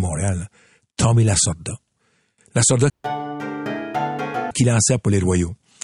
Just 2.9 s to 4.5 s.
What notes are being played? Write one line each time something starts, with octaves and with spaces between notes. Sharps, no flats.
D3 D4 F#5
G4 A#4 C5
E4 G#4 A#4 D#5
D3 B3 A4 F5
C#4 G#4 A#4 C5
B3 F4 A4